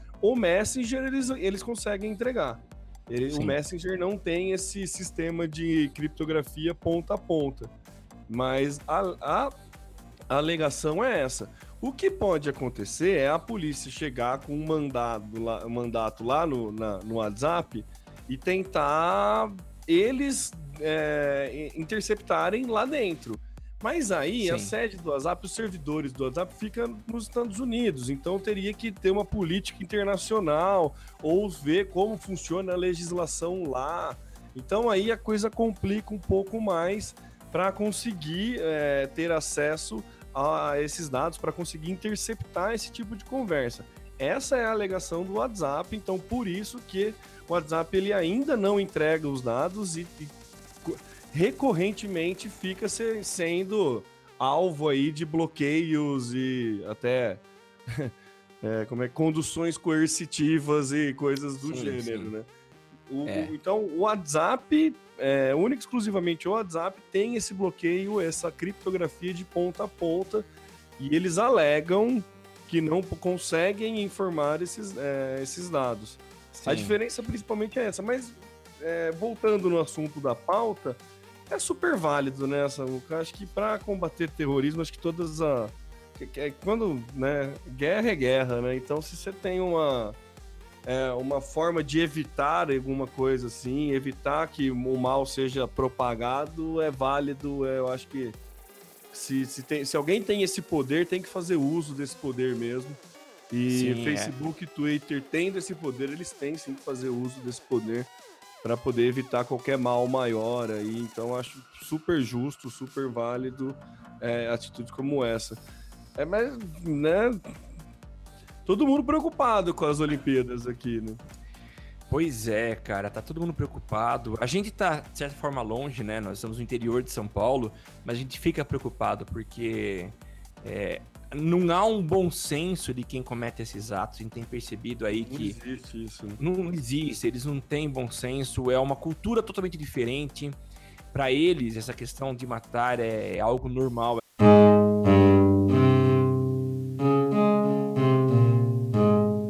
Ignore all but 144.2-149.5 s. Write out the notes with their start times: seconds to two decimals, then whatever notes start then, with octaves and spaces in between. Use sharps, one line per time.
144.40 G#2
145.05 G2
145.70 C3
146.99 C#3
147.32 G#3
147.64 C#3
147.96 C3
148.29 A#2
148.94 G#2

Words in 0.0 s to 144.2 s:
O Messenger eles, eles conseguem entregar. Ele, o Messenger não tem esse sistema de criptografia ponta a ponta. Mas a, a, a alegação é essa. O que pode acontecer é a polícia chegar com um mandado lá, um mandato lá no, na, no WhatsApp e tentar eles é, interceptarem lá dentro. Mas aí Sim. a sede do WhatsApp, os servidores do WhatsApp fica nos Estados Unidos, então teria que ter uma política internacional ou ver como funciona a legislação lá. Então aí a coisa complica um pouco mais para conseguir é, ter acesso a esses dados para conseguir interceptar esse tipo de conversa. Essa é a alegação do WhatsApp, então por isso que o WhatsApp ele ainda não entrega os dados e, e recorrentemente fica se, sendo alvo aí de bloqueios e até é, como é conduções coercitivas e coisas do sim, gênero, sim. né? O, é. Então, o WhatsApp, é, único exclusivamente o WhatsApp, tem esse bloqueio, essa criptografia de ponta a ponta, e eles alegam que não conseguem informar esses, é, esses dados. Sim. A diferença principalmente é essa, mas é, voltando no assunto da pauta, é super válido, né, Samuca? Acho que para combater terrorismo, acho que todas a. Quando, né, guerra é guerra, né? Então, se você tem uma é, uma forma de evitar alguma coisa assim, evitar que o mal seja propagado, é válido. É, eu acho que se, se, tem, se alguém tem esse poder, tem que fazer uso desse poder mesmo. E sim, é. Facebook e é. Twitter tendo esse poder, eles têm sim que fazer uso desse poder para poder evitar qualquer mal maior aí. Então acho super justo, super válido é, atitudes como essa. É, mas, né, todo mundo preocupado com as Olimpíadas aqui, né? Pois é, cara, tá todo mundo preocupado. A gente tá, de certa forma, longe, né? Nós estamos no interior de São Paulo, mas a gente fica preocupado porque é, não há um bom senso de quem comete esses atos. A gente tem percebido aí não que. Não existe isso. Né? Não existe, eles não têm bom senso, é uma cultura totalmente diferente. Para eles, essa questão de matar é algo normal,